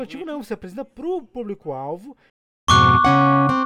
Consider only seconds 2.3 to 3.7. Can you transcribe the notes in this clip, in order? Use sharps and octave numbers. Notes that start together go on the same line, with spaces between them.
F2 G#2 B2 C#6 D6 F#6
C#3 C#4 F#5
C4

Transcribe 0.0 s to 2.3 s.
coletivo não, você apresenta pro público-alvo,